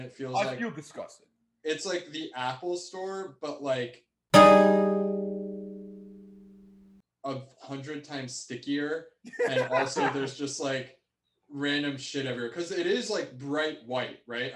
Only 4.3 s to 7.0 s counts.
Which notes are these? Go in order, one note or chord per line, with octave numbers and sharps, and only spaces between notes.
G3 D#4 G#4 D#5